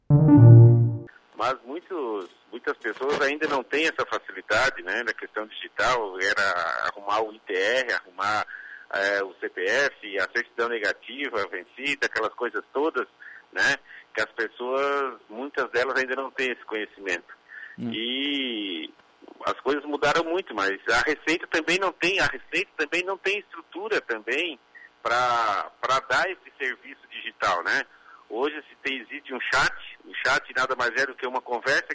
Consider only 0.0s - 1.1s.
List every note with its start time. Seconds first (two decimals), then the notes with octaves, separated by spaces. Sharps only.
0.10 D3
0.19 D#3
0.28 D4
0.37 A#2